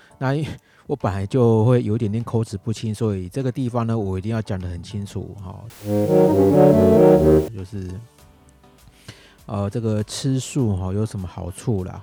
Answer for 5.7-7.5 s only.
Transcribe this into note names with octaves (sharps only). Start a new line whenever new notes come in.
G#2
D#3 F#3
G2 D#4
C#4
D3 F#3 C#4
D4
F#2 A3
D#3 F#3
D#2